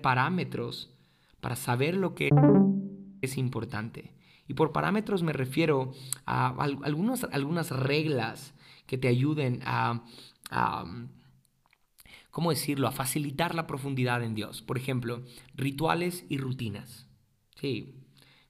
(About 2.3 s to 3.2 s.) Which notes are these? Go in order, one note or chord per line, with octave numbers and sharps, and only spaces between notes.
D3
C4
D4
G#3
G3